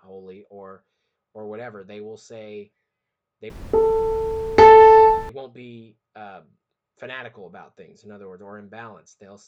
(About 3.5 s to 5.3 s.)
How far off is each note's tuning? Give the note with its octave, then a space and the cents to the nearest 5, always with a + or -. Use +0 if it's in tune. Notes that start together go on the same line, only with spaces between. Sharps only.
A4 +15
A4 +0